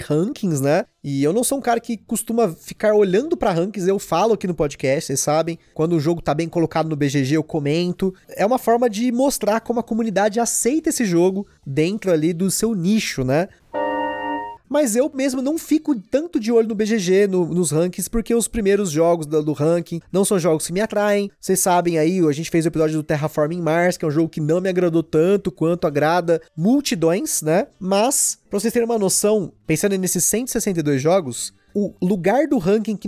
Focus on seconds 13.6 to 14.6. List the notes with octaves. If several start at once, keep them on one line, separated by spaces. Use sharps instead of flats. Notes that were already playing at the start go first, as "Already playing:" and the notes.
G#2 D4 A#5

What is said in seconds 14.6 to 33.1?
Mas eu mesmo não fico tanto de olho no BGG, no- nos rankings, porque os primeiros jogos do, do ranking não são jogos que me atraem. Vocês sabem aí, a gente fez o episódio do Terraforming Mars, que é um jogo que não me agradou tanto quanto agrada multidões, né? Mas, pra vocês terem uma noção, pensando nesses 162 jogos, o lugar do ranking que